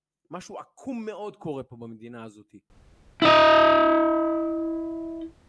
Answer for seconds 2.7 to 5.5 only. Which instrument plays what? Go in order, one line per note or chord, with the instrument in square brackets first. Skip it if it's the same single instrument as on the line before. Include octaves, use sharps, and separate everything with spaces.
[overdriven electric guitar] E4 D#5